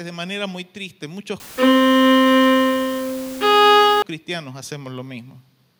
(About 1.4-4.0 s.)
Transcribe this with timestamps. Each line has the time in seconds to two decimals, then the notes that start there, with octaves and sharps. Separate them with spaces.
1.58 C4
3.41 G#4